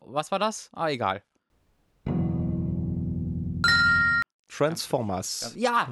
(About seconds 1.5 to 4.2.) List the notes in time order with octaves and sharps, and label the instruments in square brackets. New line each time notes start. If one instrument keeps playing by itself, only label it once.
[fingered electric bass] F#1 E2 B2
[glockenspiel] F6 A#6